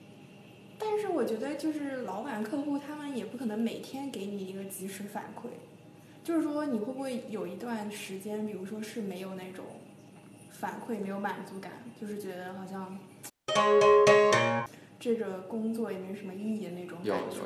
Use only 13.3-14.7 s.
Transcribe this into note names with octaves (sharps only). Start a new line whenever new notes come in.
D#5
G#3 C#5
G#3
G#3 C#5
A#2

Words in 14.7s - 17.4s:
这个工作也没什么意义的那种有有，